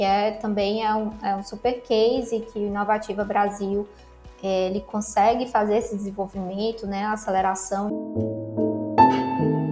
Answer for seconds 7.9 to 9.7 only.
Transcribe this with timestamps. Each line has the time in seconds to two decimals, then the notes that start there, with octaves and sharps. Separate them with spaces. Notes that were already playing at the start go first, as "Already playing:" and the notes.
Already playing: A3 D#4
8.15 A2
8.57 A3 D#4
8.98 C3 A5
9.39 D#3 A3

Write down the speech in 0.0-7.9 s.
é também é um, é um super case que o Inovativa Brasil ele consegue fazer esse desenvolvimento, né, aceleração,